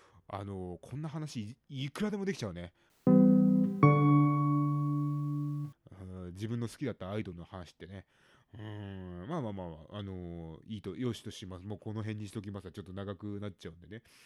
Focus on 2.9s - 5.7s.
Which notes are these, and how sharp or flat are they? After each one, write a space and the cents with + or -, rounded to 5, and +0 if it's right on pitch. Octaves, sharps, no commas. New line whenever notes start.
E3 +0 G3 +0 B3 +45
D3 -15 D4 +0 C#6 +15